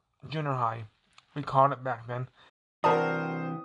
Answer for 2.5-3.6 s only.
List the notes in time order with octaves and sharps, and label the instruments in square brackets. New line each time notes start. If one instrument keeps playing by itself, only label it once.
[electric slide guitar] C3 E3 [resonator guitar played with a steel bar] F#4 A#4 [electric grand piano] C5 D#6 [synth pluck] D5 A5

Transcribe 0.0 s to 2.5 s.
junior high, we called it back then,